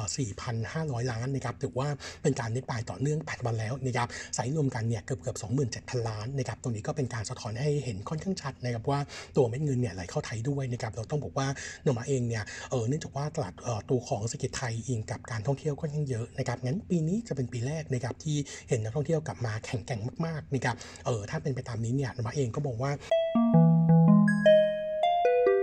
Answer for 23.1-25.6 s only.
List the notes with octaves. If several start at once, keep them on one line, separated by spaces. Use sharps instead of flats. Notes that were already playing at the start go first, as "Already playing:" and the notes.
E5
A#3
E3
E3
G#3
G#6
D#5
F5
B4
G4